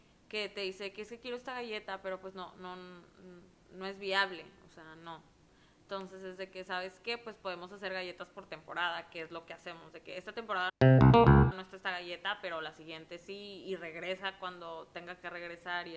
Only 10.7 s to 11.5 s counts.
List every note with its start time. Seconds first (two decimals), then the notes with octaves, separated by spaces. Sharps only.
10.81 C3
11.01 C2
11.14 A#3
11.27 C#2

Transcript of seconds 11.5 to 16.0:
no está esta galleta, pero la siguiente sí, y regresa cuando tenga que regresar y